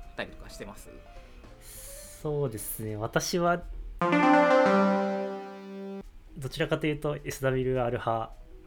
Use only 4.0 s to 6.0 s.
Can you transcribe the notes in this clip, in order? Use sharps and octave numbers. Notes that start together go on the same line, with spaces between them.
F3
D4
C4
D4
C4
G3